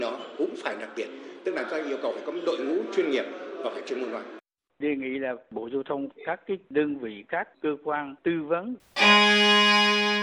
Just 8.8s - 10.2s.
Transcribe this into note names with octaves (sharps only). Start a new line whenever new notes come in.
G#3 G#4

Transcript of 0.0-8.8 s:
nó cũng phải đặc biệt. Tức là do ta yêu cầu phải có một đội ngũ chuyên nghiệp và phải chuyên môn loại đề nghị là Bộ Giao thông, các cái đơn vị, các cơ quan tư vấn